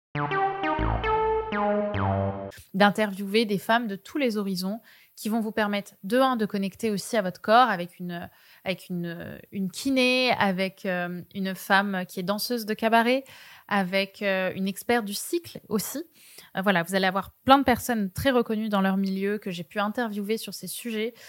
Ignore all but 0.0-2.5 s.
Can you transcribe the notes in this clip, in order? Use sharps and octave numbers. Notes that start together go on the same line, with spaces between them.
D3
G4
D#4
A1
A4
G#3
G2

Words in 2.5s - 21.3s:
d'interviewer des femmes de tous les horizons qui vont vous permettre, de de connecter aussi à votre corps avec une, avec une kiné, avec euh, une femme qui est danseuse de cabaret, avec euh, une experte du cycle aussi. Euh, voilà, vous allez avoir plein de personnes très reconnues dans leur milieu que j'ai pu interviewer sur ces sujets.